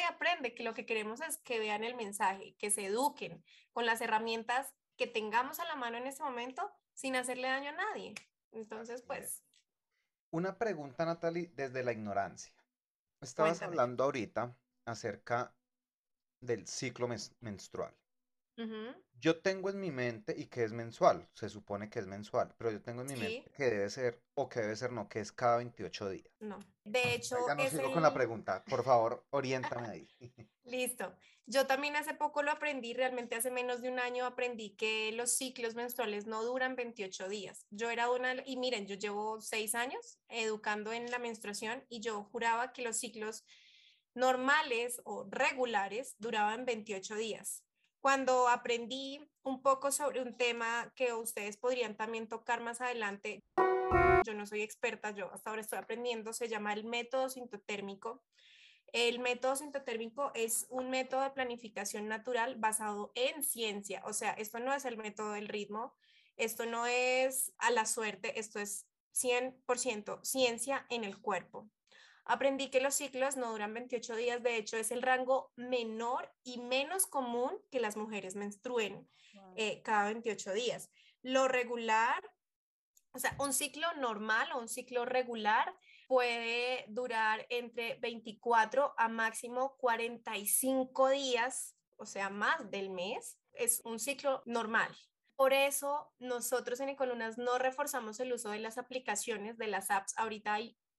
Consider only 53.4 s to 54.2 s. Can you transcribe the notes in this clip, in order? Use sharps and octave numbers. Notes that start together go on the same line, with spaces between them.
F#4 B4 F#5
E1 C2 F4 F#4 E6